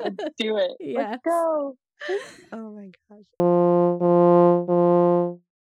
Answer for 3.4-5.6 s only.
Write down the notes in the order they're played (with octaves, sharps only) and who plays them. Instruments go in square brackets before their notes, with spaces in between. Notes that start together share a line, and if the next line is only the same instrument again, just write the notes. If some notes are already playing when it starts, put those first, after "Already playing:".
Already playing: [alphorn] F3
F3
F3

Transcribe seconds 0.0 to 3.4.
Let's do it. Yes. Let's go. oh my gosh.